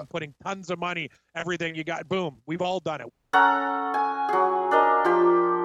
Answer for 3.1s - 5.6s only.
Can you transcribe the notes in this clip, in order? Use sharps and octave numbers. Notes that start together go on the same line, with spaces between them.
C#4 A4 F#5 A#5
G#5
F#3 G#4
D4 A#4 D#5
F3 G4